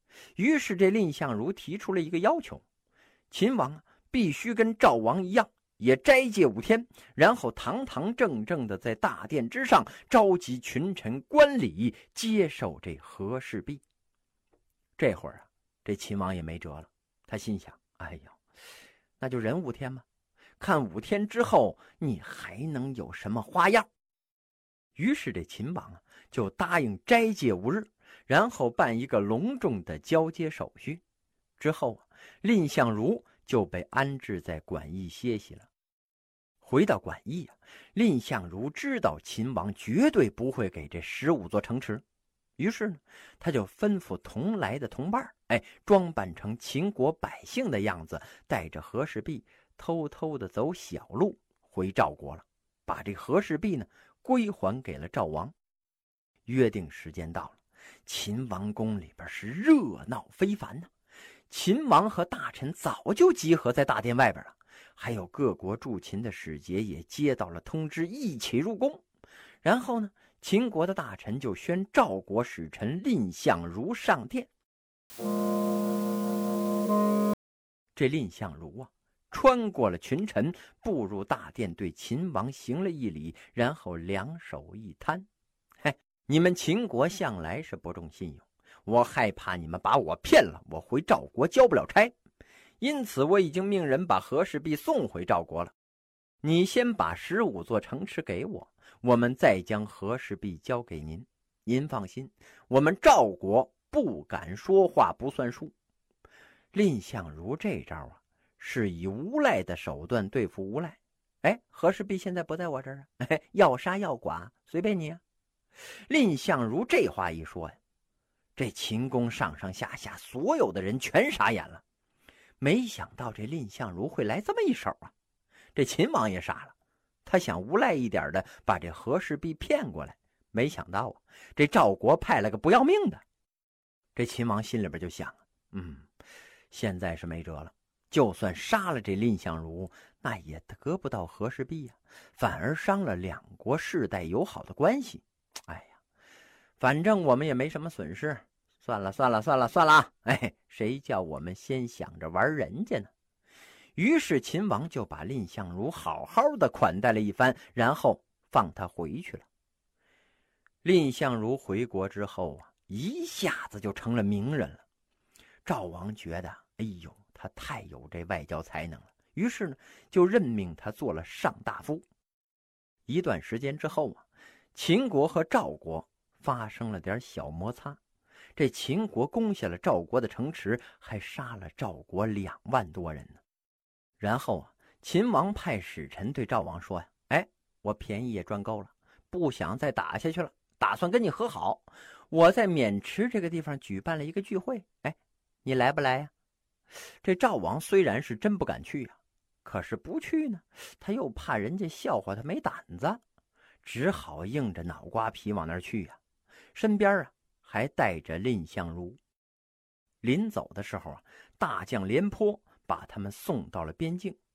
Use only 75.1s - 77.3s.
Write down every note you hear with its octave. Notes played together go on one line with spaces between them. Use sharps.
A#2 F3 G#3
F#2 C#3 G#3